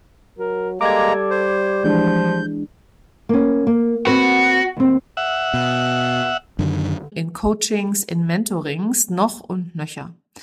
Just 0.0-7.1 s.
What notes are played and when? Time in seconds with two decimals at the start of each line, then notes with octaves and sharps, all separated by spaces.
0.38 F#3 A#4
0.81 G3 G#3 A#3 A4 A#5 D6 G#6
1.31 C5
1.84 E3 F3 G#3 D4 G6
3.29 A#3 C#4
3.67 A#3
4.07 C4 F#4 B4
4.77 D#2 C4
5.17 E5 F#5
5.54 B2
6.59 F#2 D3 D#3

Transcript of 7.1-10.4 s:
in Coachings, in Mentorings, noch und nöcher.